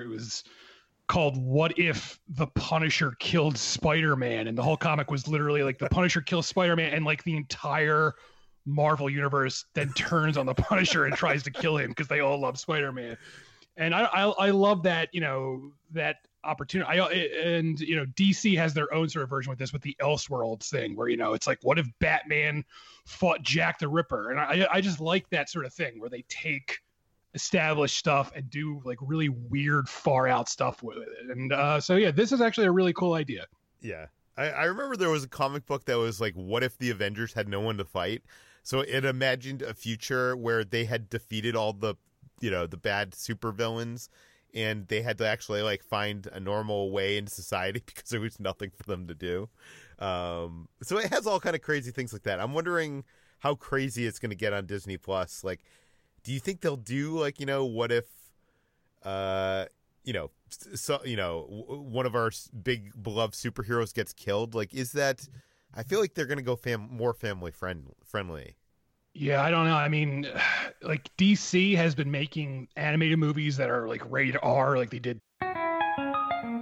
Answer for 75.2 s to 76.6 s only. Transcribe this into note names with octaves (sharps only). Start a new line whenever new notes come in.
F#4
E4
G#5
C#4
D#6
F5
A#3